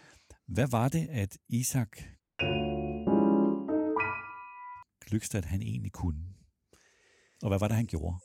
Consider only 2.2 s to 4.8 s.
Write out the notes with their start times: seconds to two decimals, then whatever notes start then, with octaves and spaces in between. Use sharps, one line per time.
2.39 D2 F4 C#5 D#7 F7
3.07 E3 F3 G3 G#3 C#4 D#4
3.68 D#4 A4
3.96 B5 D6 F6 B6 D#7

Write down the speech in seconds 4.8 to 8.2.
Glykstad, han egentlig kunne? Og hvad var det, han gjorde?